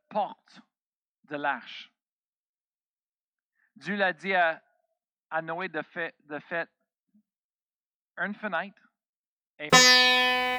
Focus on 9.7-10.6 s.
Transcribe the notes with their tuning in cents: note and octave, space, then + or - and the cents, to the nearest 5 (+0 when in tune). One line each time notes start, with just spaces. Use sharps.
B3 +30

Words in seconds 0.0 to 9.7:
porte de l'arche. Dieu l'a dit à, Noé de faire de fait une fenêtre et